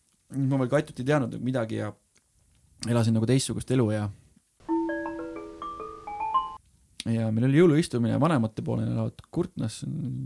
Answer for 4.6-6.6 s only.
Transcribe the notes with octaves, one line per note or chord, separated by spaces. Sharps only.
E4
D5
A#5
B4
G#4
D6
A4
G#5
A5
C6